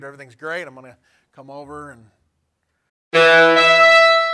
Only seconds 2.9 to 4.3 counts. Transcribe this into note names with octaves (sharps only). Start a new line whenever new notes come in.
E3
E5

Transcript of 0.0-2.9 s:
Everything's great. I'm going to come over and